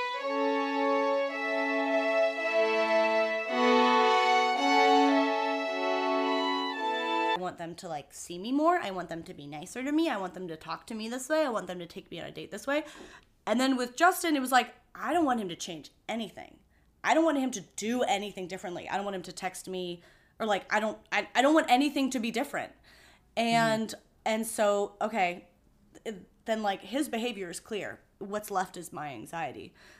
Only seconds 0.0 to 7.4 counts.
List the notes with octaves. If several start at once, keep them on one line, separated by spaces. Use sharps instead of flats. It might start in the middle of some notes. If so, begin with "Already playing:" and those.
Already playing: B4
C#4 A4 C#5
C#4 A4 E5
E5
A3 E4 A4 E5
B3 F#4 A4 F#5
F#5
C#4 A4 F#5
E5
C#4 F#4 A4
B5
B3 E4 A4 A5